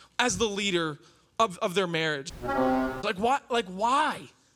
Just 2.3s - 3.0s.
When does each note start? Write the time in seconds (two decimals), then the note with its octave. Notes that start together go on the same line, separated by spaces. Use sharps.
2.42 B2
2.47 C#4
2.53 C3